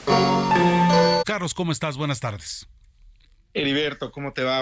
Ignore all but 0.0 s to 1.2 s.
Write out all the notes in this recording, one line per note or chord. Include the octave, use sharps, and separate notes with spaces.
C#3 F#3 A#3
F3 A5
D4 B4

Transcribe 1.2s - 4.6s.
Carlos, ¿cómo estás? Buenas tardes. Heriberto, ¿cómo te va?